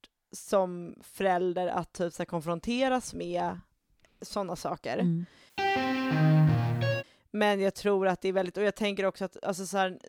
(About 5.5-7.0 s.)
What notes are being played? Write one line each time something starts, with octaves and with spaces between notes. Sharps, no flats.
G4
C4
D#3
A#2
C#5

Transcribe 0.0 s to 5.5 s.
som förälder att typ så konfronteras med sådana saker. Mm.